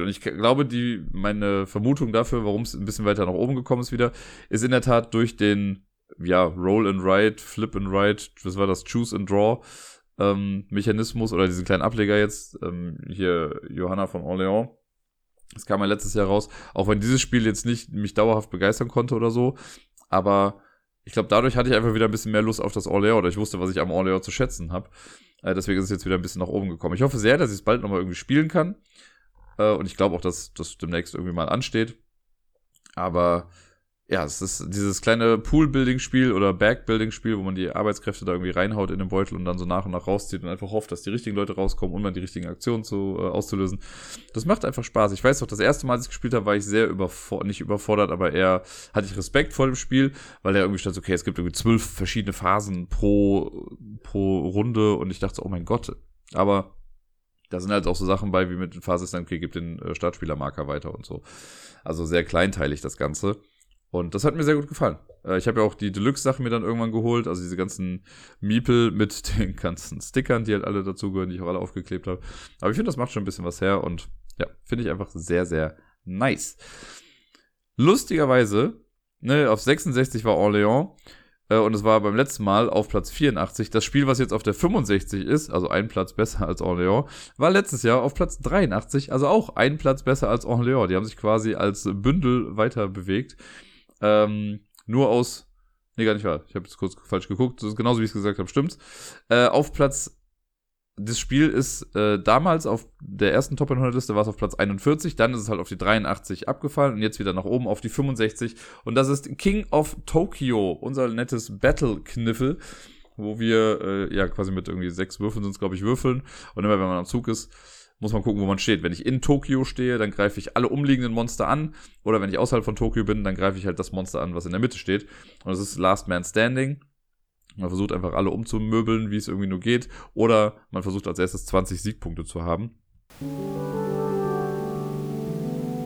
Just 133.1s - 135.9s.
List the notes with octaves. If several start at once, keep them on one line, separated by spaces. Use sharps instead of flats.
D3 C#4
G3 G4
D3 B4
G3 A4
G4
D3
A4
G3 G4
D3 F#4
D3
A3
D3
D3
A3
E3
B3
B3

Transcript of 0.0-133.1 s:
Und ich glaube, die, meine Vermutung dafür, warum es ein bisschen weiter nach oben gekommen ist wieder, ist in der Tat durch den, ja, Roll and Ride, Flip and Ride, was war das, Choose and Draw, ähm, Mechanismus oder diesen kleinen Ableger jetzt, ähm, hier Johanna von Orléans. Das kam ja letztes Jahr raus, auch wenn dieses Spiel jetzt nicht mich dauerhaft begeistern konnte oder so, aber ich glaube, dadurch hatte ich einfach wieder ein bisschen mehr Lust auf das Orléans oder ich wusste, was ich am Orléans zu schätzen habe. Äh, deswegen ist es jetzt wieder ein bisschen nach oben gekommen. Ich hoffe sehr, dass ich es bald nochmal irgendwie spielen kann. Äh, und ich glaube auch, dass das demnächst irgendwie mal ansteht. Aber ja, es ist dieses kleine Pool-Building-Spiel oder Bag-Building-Spiel, wo man die Arbeitskräfte da irgendwie reinhaut in den Beutel und dann so nach und nach rauszieht und einfach hofft, dass die richtigen Leute rauskommen, um dann die richtigen Aktionen zu, äh, auszulösen. Das macht einfach Spaß. Ich weiß doch, das erste Mal, als ich gespielt habe, war ich sehr überfordert, nicht überfordert, aber eher hatte ich Respekt vor dem Spiel, weil er irgendwie stand, okay, es gibt irgendwie zwölf verschiedene Phasen pro, pro Runde und ich dachte, so, oh mein Gott. Aber da sind halt auch so Sachen bei, wie mit dann, okay, gibt den äh, Startspielermarker weiter und so. Also sehr kleinteilig das Ganze. Und das hat mir sehr gut gefallen. Äh, ich habe ja auch die Deluxe-Sachen mir dann irgendwann geholt, also diese ganzen Miepel mit den ganzen Stickern, die halt alle dazugehören, die ich auch alle aufgeklebt habe. Aber ich finde, das macht schon ein bisschen was her und ja, finde ich einfach sehr, sehr nice. Lustigerweise, ne, auf 66 war Orléans äh, und es war beim letzten Mal auf Platz 84. Das Spiel, was jetzt auf der 65 ist, also ein Platz besser als Orléans, war letztes Jahr auf Platz 83, also auch ein Platz besser als Orléans. Die haben sich quasi als Bündel weiter bewegt. Ähm, nur aus. Nee, gar nicht wahr. Ich habe jetzt kurz falsch geguckt. Das ist genauso, wie ich es gesagt habe, stimmt's. Äh, auf Platz. Das Spiel ist äh, damals auf der ersten Top 100 Liste war es auf Platz 41, dann ist es halt auf die 83 abgefallen und jetzt wieder nach oben auf die 65 und das ist King of Tokyo, unser nettes Battle-Kniffel, wo wir äh, ja quasi mit irgendwie sechs Würfeln sind glaube ich, würfeln und immer wenn man am Zug ist, muss man gucken, wo man steht. Wenn ich in Tokio stehe, dann greife ich alle umliegenden Monster an. Oder wenn ich außerhalb von Tokio bin, dann greife ich halt das Monster an, was in der Mitte steht. Und das ist Last Man Standing. Man versucht einfach alle umzumöbeln, wie es irgendwie nur geht. Oder man versucht als erstes 20 Siegpunkte zu haben.